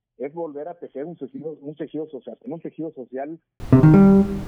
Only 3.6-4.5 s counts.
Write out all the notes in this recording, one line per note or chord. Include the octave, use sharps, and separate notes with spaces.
C3
D#3
G3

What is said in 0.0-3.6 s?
es volver a tejer un tejido, un tejido social, un tejido social